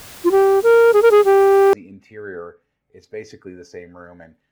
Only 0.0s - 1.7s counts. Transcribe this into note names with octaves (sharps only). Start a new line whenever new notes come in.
F4
G4
A#4
G#4
A#4
G#4
G4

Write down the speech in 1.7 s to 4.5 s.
the interior, it's basically the same room. And